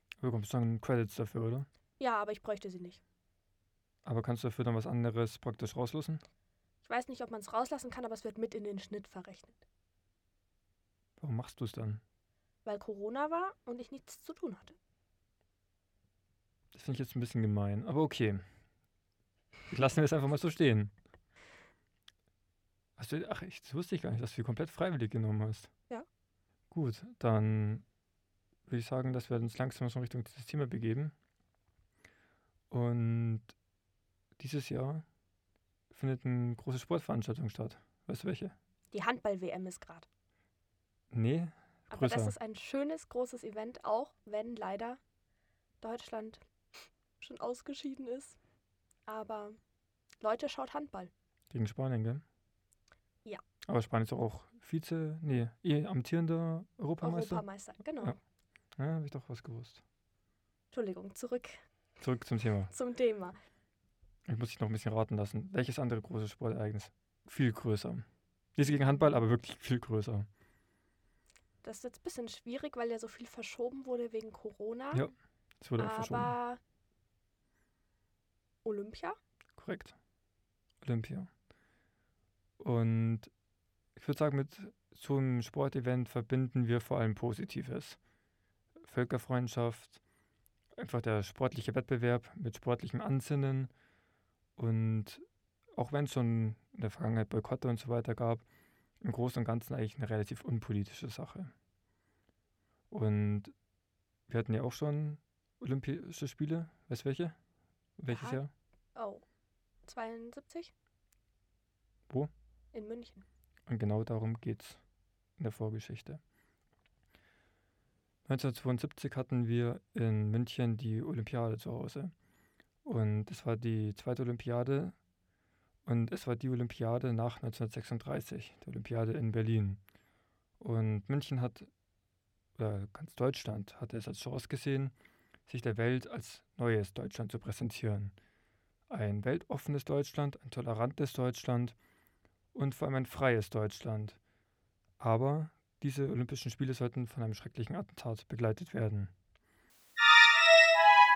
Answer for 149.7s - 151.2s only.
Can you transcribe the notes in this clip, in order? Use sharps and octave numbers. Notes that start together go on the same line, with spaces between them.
A#5 D6 D#6 F6 A6 A#6
E5 A#6 E7
G#5 B5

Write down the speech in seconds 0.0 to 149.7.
Du bekommst dann Credits dafür, oder? Ja, aber ich bräuchte sie nicht. Aber kannst du dafür dann was anderes praktisch rauslassen? Ich weiß nicht, ob man es rauslassen kann, aber es wird mit in den Schnitt verrechnet. Warum machst du es dann? Weil Corona war und ich nichts zu tun hatte. Das finde ich jetzt ein bisschen gemein, aber okay. Lassen wir es einfach mal so stehen. Hast du, ach, ich, das wusste ich gar nicht, dass du komplett freiwillig genommen hast. Ja. Gut, dann würde ich sagen, dass wir uns langsam schon Richtung dieses Thema begeben. Und dieses Jahr findet eine große Sportveranstaltung statt. Weißt du welche? Die Handball-WM ist gerade. Nee, Aber größer. das ist ein schönes, großes Event, auch wenn leider Deutschland schon ausgeschieden ist. Aber Leute, schaut Handball. Gegen Spanien, gell? Ja. Aber Spanien ist doch auch Vize, nee, eh amtierender Europameister. Europameister, genau. Ja. Ja, habe ich doch was gewusst. Entschuldigung, zurück Zurück zum Thema. zum Thema. Ich muss dich noch ein bisschen raten lassen. Welches andere große Sportereignis? Viel größer. Nicht gegen Handball, aber wirklich viel größer. Das ist jetzt ein bisschen schwierig, weil ja so viel verschoben wurde wegen Corona. Ja, Das wurde auch verschoben. Aber Olympia? Korrekt. Olympia. Und ich würde sagen, mit so einem Sportevent verbinden wir vor allem Positives. Völkerfreundschaft, einfach der sportliche Wettbewerb mit sportlichem Ansinnen und auch wenn es schon in der Vergangenheit Boykotte und so weiter gab, im Großen und Ganzen eigentlich eine relativ unpolitische Sache. Und wir hatten ja auch schon Olympische Spiele. Weißt du welche? Welches Aha. Jahr? Oh, 72? Wo? In München. Und genau darum geht es in der Vorgeschichte. 1972 hatten wir in München die Olympiade zu Hause. Und es war die zweite Olympiade und es war die Olympiade nach 1936, die Olympiade in Berlin. Und München hat, oder ganz Deutschland, hatte es als Chance gesehen, sich der Welt als neues Deutschland zu präsentieren. Ein weltoffenes Deutschland, ein tolerantes Deutschland und vor allem ein freies Deutschland. Aber diese Olympischen Spiele sollten von einem schrecklichen Attentat begleitet werden.